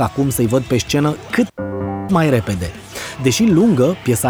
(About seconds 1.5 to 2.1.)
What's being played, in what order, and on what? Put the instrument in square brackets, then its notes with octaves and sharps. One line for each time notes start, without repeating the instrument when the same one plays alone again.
[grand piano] G2 [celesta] C5
[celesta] G4
[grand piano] G2
[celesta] G5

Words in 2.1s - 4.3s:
mai repede. Deși lungă, piesa